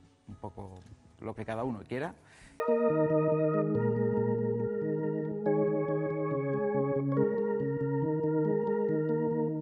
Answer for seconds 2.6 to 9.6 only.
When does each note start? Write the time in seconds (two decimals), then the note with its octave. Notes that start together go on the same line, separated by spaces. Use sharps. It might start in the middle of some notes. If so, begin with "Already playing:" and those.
Already playing: A#4 D#5
2.68 A#3
2.90 D#3
3.10 D#3
3.32 D#3
3.54 G#3
3.75 A#2 A#4
3.96 G#3
4.17 A#2
4.38 G#3
4.60 G#3
4.82 D#3
5.03 G#3
5.25 G#3
5.46 D#3 G#4 C#5
5.67 D#3
5.88 D#3
6.10 D#3
6.31 C#3
6.53 G#3
6.74 C#3
6.96 C#3
7.12 C#5
7.17 G#3 A#4
7.38 G#3
7.60 C#3
7.81 C#3
8.02 D#3
8.23 D#3
8.45 G#3
8.67 G#3
8.89 D#3
9.09 A#3
9.31 D#3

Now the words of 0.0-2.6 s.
un poco lo que cada uno quiera